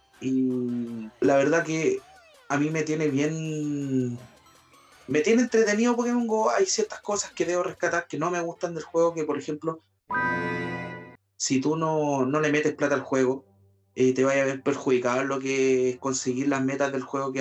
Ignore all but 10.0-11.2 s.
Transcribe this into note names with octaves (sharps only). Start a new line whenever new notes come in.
B1 F2 B2 D3 B4 B5 D#6 G6